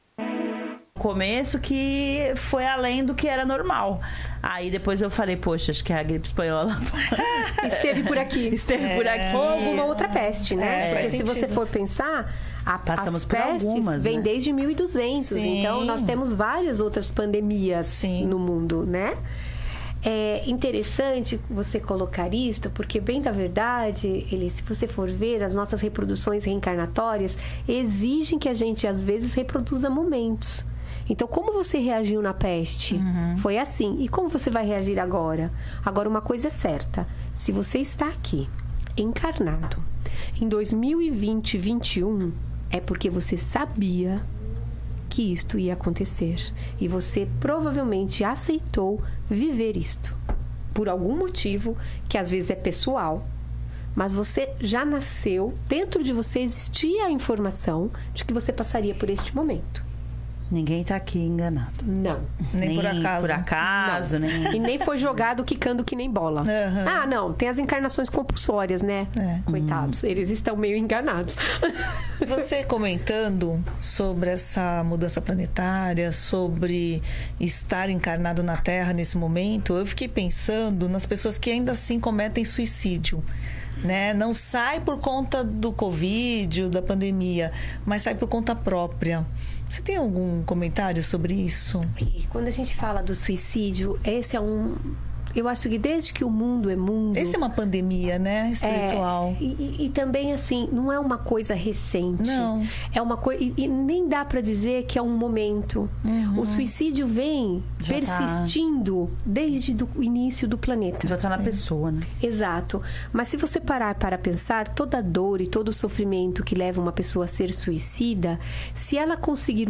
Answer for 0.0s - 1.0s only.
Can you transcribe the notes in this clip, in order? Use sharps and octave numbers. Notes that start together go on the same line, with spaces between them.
A3 B3 D#4 E4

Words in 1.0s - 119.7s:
começo que foi além do que era normal. Aí depois eu falei, poxa, acho que a gripe espanhola esteve por aqui. Esteve é. por aqui. Ou alguma outra peste, né? É, Porque se você for pensar, a, Passamos as pestes algumas, vêm né? desde 1200. Sim. Então nós temos várias outras pandemias Sim. no mundo, né? É interessante você colocar isto, porque, bem da verdade, ele, se você for ver, as nossas reproduções reencarnatórias exigem que a gente, às vezes, reproduza momentos. Então, como você reagiu na peste? Uhum. Foi assim. E como você vai reagir agora? Agora, uma coisa é certa: se você está aqui, encarnado, em 2020, 2021, é porque você sabia que isto ia acontecer. E você provavelmente aceitou viver isto. Por algum motivo que às vezes é pessoal, mas você já nasceu, dentro de você existia a informação de que você passaria por este momento. Ninguém está aqui enganado. Não. Nem, nem por acaso. Por acaso, nem... E nem foi jogado quicando que nem bola. Uhum. Ah, não. Tem as encarnações compulsórias, né? É. Coitados. Uhum. Eles estão meio enganados. você comentando sobre essa mudança planetária, sobre estar encarnado na Terra nesse momento, eu fiquei pensando nas pessoas que ainda assim cometem suicídio. Né? Não sai por conta do Covid, da pandemia, mas sai por conta própria. Você tem algum comentário sobre isso? E quando a gente fala do suicídio, esse é um eu acho que desde que o mundo é mundo. Essa é uma pandemia, né? Espiritual. É, e, e, também, assim, não é uma coisa recente. Não. É uma coisa. E, e, nem dá para dizer que é um momento. Uhum. O suicídio vem Já tá. persistindo tá. desde o início do planeta. Já tá na pessoa, né? Exato. Mas se você parar para pensar, toda a dor e todo o sofrimento que leva uma pessoa a ser suicida, se ela conseguir